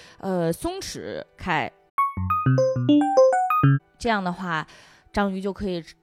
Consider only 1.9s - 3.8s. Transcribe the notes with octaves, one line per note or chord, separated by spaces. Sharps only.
C#6
F#2
D#6
C3
C5
B2
D4
G5
C5
F#5
D#6
C#3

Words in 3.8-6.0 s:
这样的话，章鱼就可以。